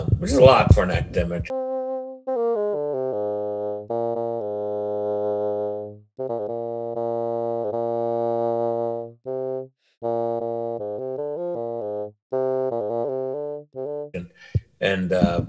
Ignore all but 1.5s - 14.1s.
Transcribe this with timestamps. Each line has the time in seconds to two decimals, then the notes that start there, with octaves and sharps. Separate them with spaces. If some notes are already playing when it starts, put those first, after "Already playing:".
Already playing: C4
2.27 C4
2.36 A#3
2.55 G#3
2.75 D3
2.93 C3
3.13 G#2
3.89 A#2
4.15 A#2
4.40 G#2
6.19 C3
6.29 A#2
6.39 G#2
6.48 A#2
6.96 A#2
7.64 G#2
7.72 A#2
9.26 C3
10.03 A#2
10.41 A#2
10.79 G#2
10.98 C3
11.17 D3
11.37 F3
11.55 A#2
11.81 G#2
12.32 C3
12.71 A#2
12.80 G#2
12.89 A#2
13.04 D3
13.08 C3
13.34 D3
13.75 C3
13.86 D3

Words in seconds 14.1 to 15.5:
And and